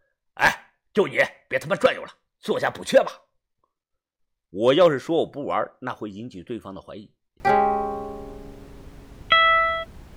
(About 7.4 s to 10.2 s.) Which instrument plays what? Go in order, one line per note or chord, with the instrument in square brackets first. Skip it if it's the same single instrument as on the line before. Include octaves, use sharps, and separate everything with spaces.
[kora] G#3 C#4 G4
[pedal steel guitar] E5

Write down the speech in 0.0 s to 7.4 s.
：“哎，就你别他妈转悠了，坐下补缺吧。”我要是说我不玩，那会引起对方的怀疑，